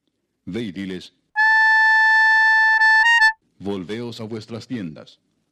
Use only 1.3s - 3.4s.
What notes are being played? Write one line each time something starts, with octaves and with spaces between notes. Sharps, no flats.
A5
A5
A#5
A5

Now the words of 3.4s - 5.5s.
volveos a vuestras tiendas.